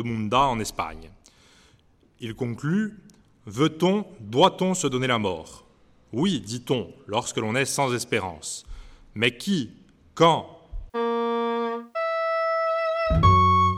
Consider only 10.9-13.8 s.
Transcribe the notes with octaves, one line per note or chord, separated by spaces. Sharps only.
A#3
E5
E2 D#3
F#2 C#6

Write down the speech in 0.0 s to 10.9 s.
Munda en Espagne. Il conclut Veut-on, doit-on se donner la mort? Oui, dit-on, lorsque l'on est sans espérance. Mais qui, quand,